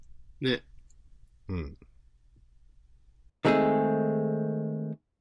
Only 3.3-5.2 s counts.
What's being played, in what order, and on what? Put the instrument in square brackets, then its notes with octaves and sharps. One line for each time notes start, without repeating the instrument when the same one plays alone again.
[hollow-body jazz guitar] D#3 G#3 A3 C4 G#4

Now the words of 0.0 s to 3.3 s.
ね。うん。